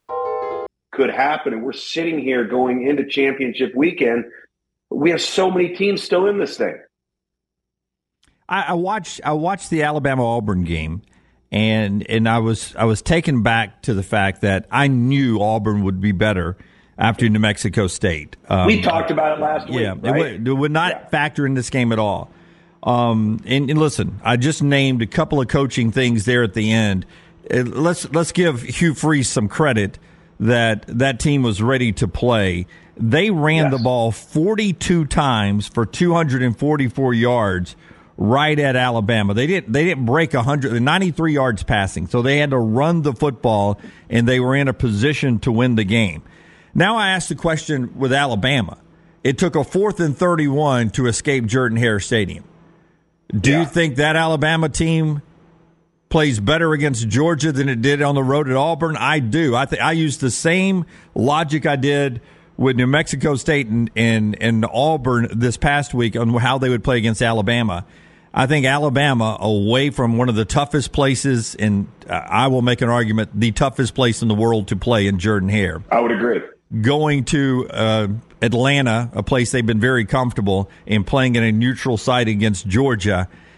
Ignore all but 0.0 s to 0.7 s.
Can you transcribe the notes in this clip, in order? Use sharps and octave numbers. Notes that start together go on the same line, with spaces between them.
A#4 B4 D#5 G5 C6
A4
G#4
F4